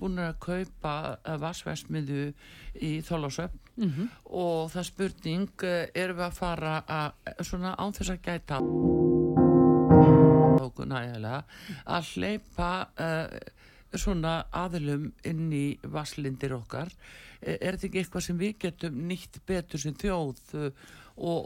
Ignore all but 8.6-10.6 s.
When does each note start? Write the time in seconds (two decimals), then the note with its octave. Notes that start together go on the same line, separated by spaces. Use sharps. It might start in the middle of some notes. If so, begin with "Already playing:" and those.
Already playing: D#3 C4 F4
8.82 D#3 C4 F4
9.36 D#3 C4 F4
9.89 C3 D#3 C4
10.43 C4